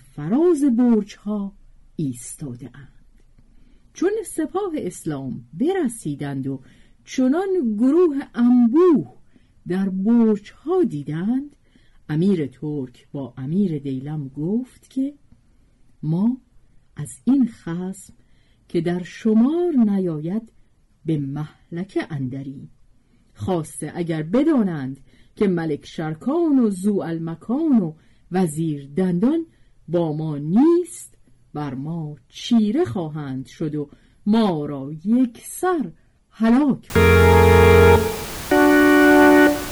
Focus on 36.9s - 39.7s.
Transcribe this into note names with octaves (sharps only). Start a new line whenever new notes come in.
F2 A3 G#4 A#4
D4 F#4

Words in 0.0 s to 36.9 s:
فراز برج ها ایستاده اند. چون سپاه اسلام برسیدند و چنان گروه انبوه در برج ها دیدند امیر ترک با امیر دیلم گفت که ما از این خصم که در شمار نیاید به محلک اندری خواسته اگر بدانند که ملک شرکان و زو المکان و وزیر دندان با ما نیست بر ما چیره خواهند شد و ما را یک سر هلاک